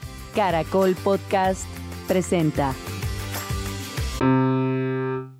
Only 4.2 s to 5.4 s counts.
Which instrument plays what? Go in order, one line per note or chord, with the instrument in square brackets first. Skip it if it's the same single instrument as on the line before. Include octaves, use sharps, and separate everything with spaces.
[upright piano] C3